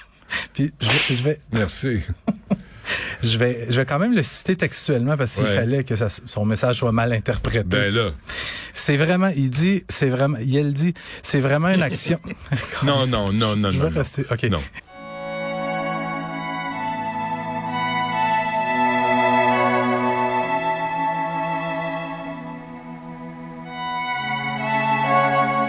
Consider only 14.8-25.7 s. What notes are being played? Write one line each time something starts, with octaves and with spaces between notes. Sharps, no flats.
E3 A3 C#4 C#5 F#5
F#5 B5
A2 E3 B3 E5 A5
F#5 B5
E5 A5
B2 B3 E5 A5
C#5 F#5
E5 A5
E3 C#4
E5 A5
E3 B3
F#5 B5
C#3 A3 C#4
E5 A5
C#5 F#5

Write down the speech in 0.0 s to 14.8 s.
Puis je, je vais, Merci. je vais, je vais quand même le citer textuellement parce qu'il Ouais. fallait que ça- son message soit mal interprété. Ben là. c'est vraiment, il dit, c'est vraiment, Yel dit, c'est vraiment une action. Non, non, non, non, je non. vais non. rester. Ok. Non.